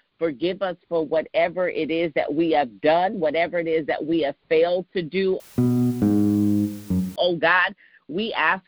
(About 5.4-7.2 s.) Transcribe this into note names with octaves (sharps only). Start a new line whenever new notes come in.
B2
G#2
F#2